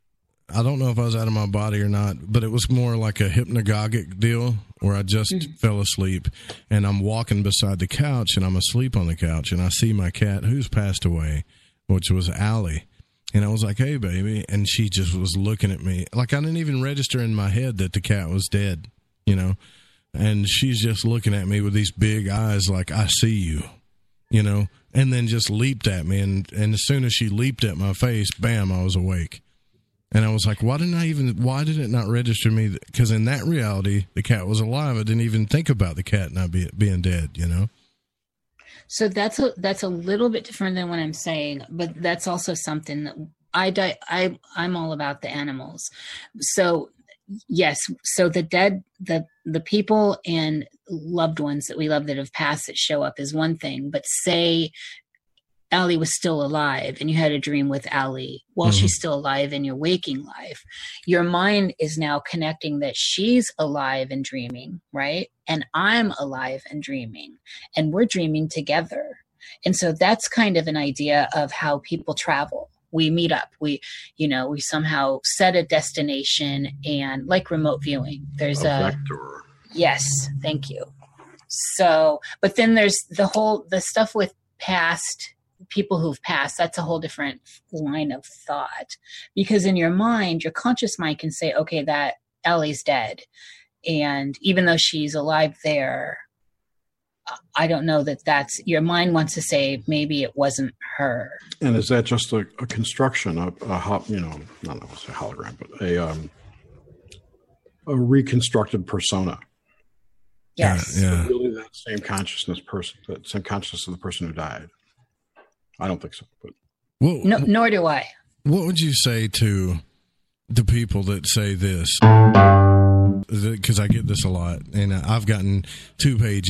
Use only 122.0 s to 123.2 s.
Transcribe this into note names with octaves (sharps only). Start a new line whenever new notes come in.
A2
G2